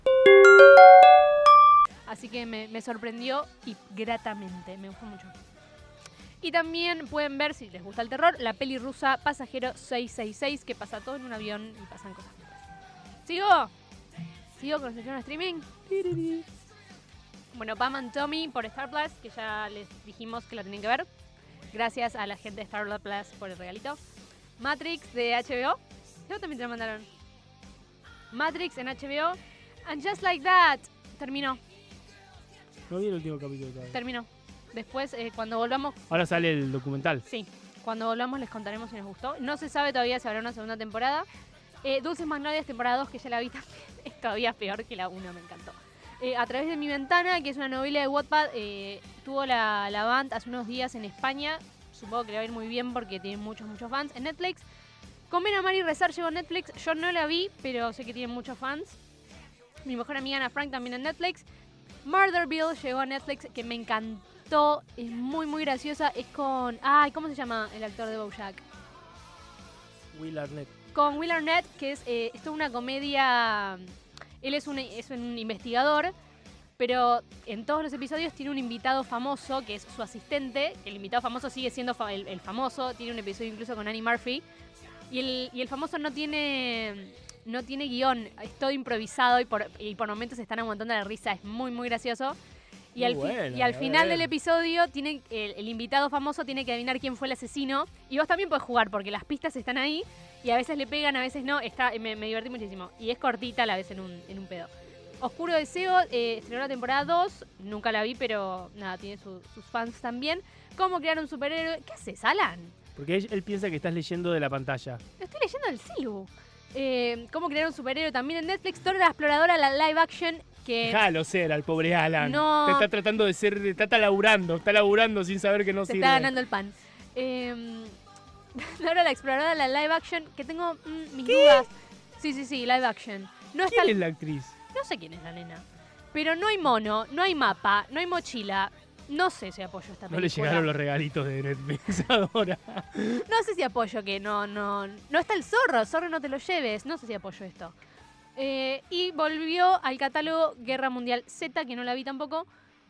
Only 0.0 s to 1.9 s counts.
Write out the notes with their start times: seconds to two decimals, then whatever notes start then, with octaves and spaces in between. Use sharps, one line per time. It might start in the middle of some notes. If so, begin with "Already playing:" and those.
0.06 C5
0.26 G4
0.45 F6
0.59 C#5
0.77 F#5
1.03 D5
1.46 D6